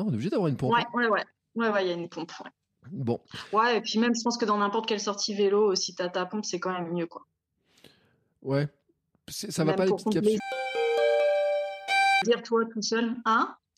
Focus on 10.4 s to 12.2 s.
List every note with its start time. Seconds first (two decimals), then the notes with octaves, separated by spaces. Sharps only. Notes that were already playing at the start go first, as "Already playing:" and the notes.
Already playing: G5
10.52 C5
10.75 A#4
10.98 D5
11.20 D5
11.88 G5